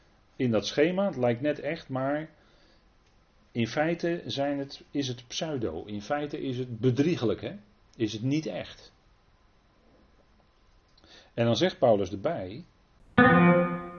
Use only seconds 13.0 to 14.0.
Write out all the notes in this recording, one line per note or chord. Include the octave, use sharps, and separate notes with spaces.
B3
C4
F3